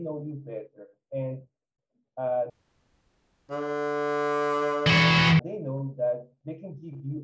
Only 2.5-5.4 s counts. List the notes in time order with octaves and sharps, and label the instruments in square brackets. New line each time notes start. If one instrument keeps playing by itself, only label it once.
[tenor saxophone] D3
[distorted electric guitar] E3 F#4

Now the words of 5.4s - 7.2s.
they know that they can give you